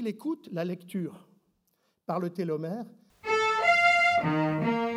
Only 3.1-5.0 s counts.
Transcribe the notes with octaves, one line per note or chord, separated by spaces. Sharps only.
A4
F5
D#3
A#3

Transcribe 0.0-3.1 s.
il écoute la lecture par le télomère,